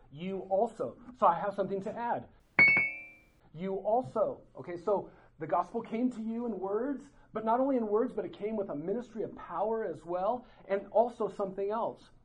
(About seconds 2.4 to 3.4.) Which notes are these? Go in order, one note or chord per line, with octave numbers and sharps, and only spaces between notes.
C#7
E7
D7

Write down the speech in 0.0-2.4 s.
You also, so I have something to add.